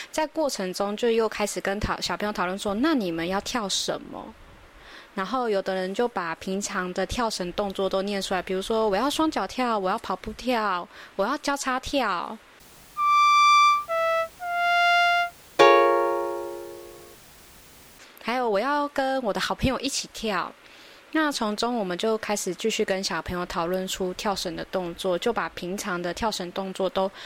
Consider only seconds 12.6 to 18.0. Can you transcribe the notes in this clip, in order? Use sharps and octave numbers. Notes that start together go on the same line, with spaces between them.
D6
E5
F5
F4 G#4 A#4 C#5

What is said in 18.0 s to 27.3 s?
还有我要跟我的好朋友一起跳。那从中我们就开始继续跟小朋友讨论出跳绳的动作，就把平常的跳绳动作都